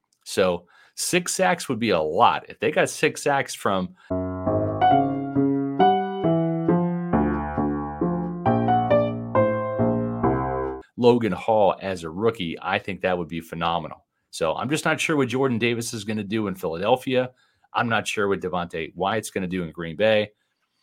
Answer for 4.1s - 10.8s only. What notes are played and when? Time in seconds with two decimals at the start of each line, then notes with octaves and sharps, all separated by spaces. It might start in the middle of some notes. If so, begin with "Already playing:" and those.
Already playing: F#2
4.46 G#1
4.81 F#5
4.91 C#3 F5
5.36 C#3
5.79 G3 F#5
6.24 E3
6.68 F3
7.13 D2
7.57 D2
8.01 F3
8.46 A#1 G5
8.68 F#5
8.90 A#1 D5
9.35 A2 C5
9.79 A#1
10.23 C2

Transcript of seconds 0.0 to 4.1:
So Six sacks would be a lot. If they got six sacks from